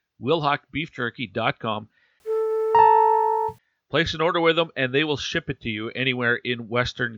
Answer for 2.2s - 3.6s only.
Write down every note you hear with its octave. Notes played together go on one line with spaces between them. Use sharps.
A4
A5 A#5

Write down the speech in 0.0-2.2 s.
Wilhaukbeefjerky.com.